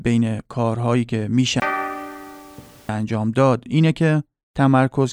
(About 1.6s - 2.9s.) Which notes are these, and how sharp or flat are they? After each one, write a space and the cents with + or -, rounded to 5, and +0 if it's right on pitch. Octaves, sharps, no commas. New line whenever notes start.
D4 +0 G4 -25 D#5 +0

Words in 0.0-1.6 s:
بین کارهایی که میشه